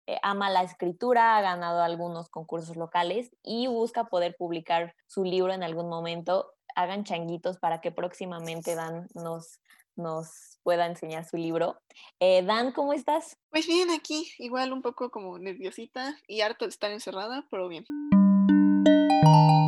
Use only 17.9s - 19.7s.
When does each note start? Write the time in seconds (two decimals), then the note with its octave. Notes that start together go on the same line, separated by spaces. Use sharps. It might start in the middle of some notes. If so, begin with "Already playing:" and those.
Already playing: D4
18.12 G3
18.49 D4
18.86 D4 D#5
19.10 G5
19.22 D#3 A#5
19.33 A5
19.49 G5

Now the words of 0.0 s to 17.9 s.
Eh, ama la escritura, ha ganado algunos concursos locales y busca poder publicar su libro en algún momento. Hagan changuitos para que próximamente Dan nos nos pueda enseñar su libro. Eh, Dan, ¿cómo estás? Pues bien, aquí, igual un poco como nerviosita y harto de estar encerrada, pero bien,